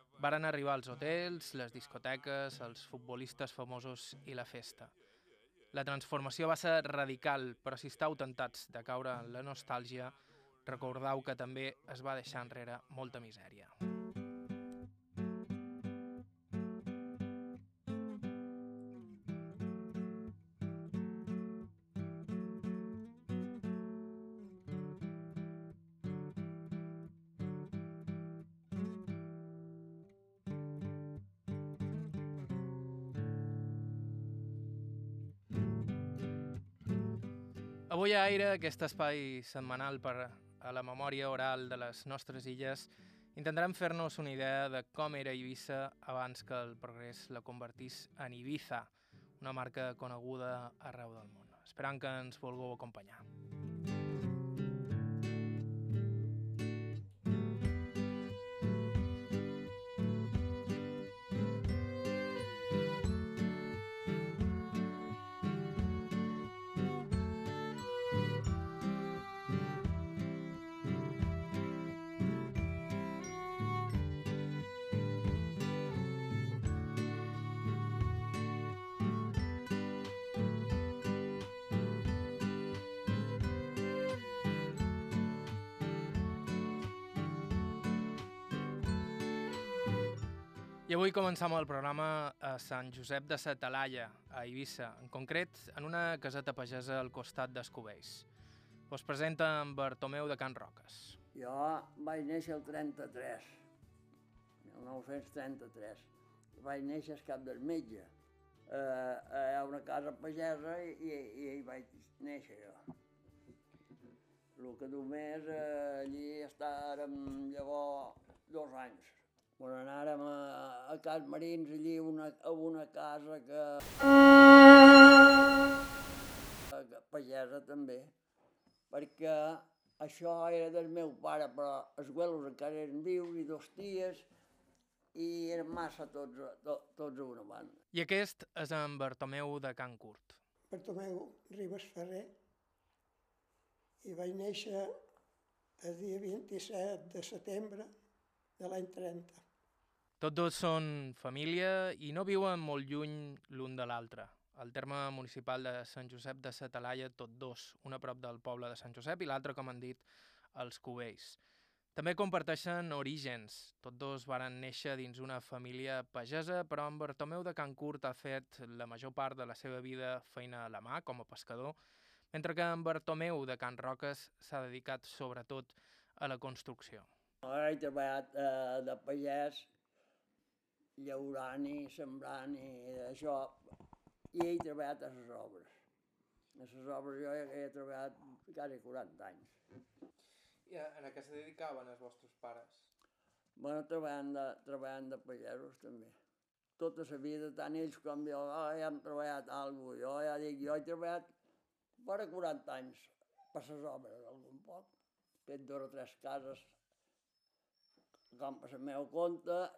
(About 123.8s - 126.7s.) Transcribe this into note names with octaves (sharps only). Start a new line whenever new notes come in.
C#4 F6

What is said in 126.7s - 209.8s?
que pagesa també, perquè això era del meu pare, però els güelos encara eren vius i dos ties, i eren massa tots, to, tots a una banda. I aquest és en Bartomeu de Can Curt. Bartomeu Ribes Ferrer i vaig néixer el dia 27 de setembre de l'any 30. Tots dos són família i no viuen molt lluny l'un de l'altre. El terme municipal de Sant Josep de Satalaia, tot dos, un a prop del poble de Sant Josep i l'altre, com han dit, els Cubells. També comparteixen orígens. Tots dos varen néixer dins una família pagesa, però en Bartomeu de Can Curt ha fet la major part de la seva vida feina a la mà, com a pescador, mentre que en Bartomeu de Can Roques s'ha dedicat sobretot a la construcció. He treballat eh, de pagès, llaurant i sembrant i això, i he treballat a les obres. A les obres jo he, he treballat quasi 40 anys. I a, a què se dedicaven els vostres pares? Bueno, treballant de, treballant de pagesos també. Tota la vida, tant ells com jo, oh, ja hem treballat alguna cosa. Jo ja dic, jo he treballat per 40 anys per les obres, algun poc. Fet dos o tres cases com per la meva compte